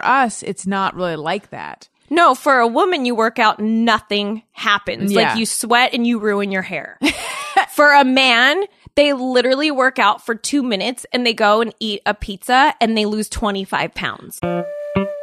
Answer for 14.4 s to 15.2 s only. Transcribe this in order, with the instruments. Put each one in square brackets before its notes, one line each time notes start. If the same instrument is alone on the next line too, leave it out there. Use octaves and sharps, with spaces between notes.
[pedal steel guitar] F3 [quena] D5
[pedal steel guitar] G3